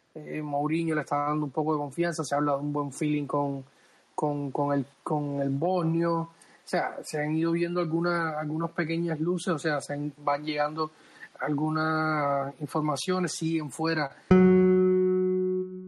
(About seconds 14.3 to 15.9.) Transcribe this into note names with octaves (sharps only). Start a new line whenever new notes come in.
F#3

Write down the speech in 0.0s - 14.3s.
Eh, Mourinho le está dando un poco de confianza, se habla de un buen feeling con, con, el, con el bosnio. O sea, se han ido viendo algunas, algunas pequeñas luces, o sea, se van llegando algunas informaciones, siguen fuera